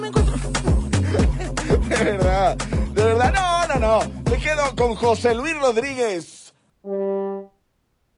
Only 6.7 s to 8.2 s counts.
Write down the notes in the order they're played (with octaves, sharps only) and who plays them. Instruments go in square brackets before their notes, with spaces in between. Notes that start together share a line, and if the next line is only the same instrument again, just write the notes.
[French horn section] G3